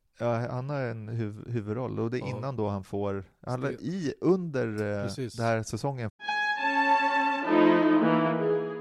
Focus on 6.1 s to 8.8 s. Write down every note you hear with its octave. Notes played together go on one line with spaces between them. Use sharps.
G#5
C#4 A5
F3 A3 D#4 E4
E3 A#3
G#4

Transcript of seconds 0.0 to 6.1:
Ja, han har en huv huvudroll och det är innan då han får, han, i, under eh, den här säsongen